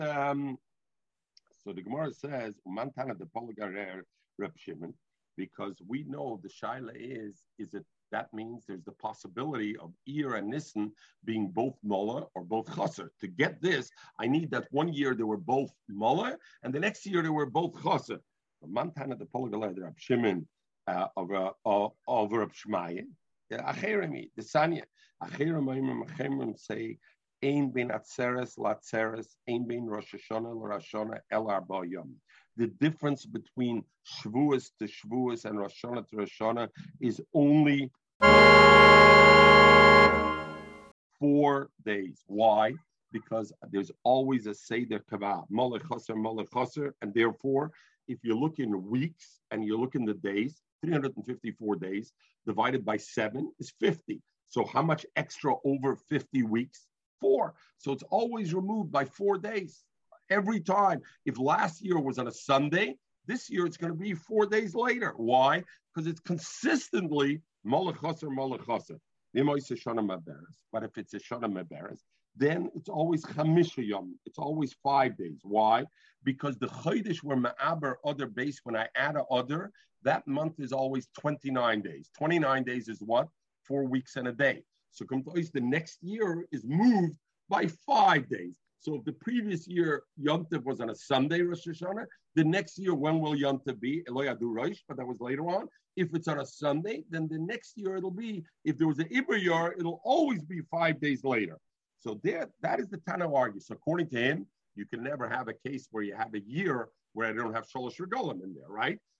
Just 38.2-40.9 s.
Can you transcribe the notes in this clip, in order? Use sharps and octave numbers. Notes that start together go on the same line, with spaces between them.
D#2 G#3 C#5 C6 F6